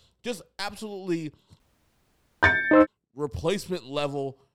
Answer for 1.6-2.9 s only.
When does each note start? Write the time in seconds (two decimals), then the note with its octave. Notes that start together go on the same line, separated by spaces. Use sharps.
2.43 G6 A6 C#7
2.71 D#4 C5 E6